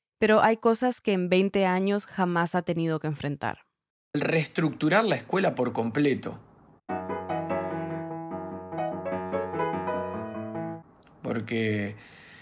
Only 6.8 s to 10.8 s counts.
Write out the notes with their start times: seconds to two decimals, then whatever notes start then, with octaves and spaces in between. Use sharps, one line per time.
6.89 F#2 D#4 F#4
7.09 F#2 G#4 B4
7.29 E3 D#5 F#5
7.50 F#2 C#5 E5
7.70 E3
7.90 E3
8.10 E3
8.31 F#2
8.51 F#2
8.72 E3
8.78 D#5 F#5
8.92 F#2
9.05 C#5 E5
9.12 F#2
9.32 F#2 A4 C#5
9.53 E3 A4
9.59 G#4 B4
9.73 F#2
9.87 B4 D#5
9.94 F#2
10.13 A2
10.34 A2
10.55 E3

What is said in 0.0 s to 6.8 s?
Pero hay cosas que en 20 años jamás ha tenido que enfrentar. Reestructurar la escuela por completo.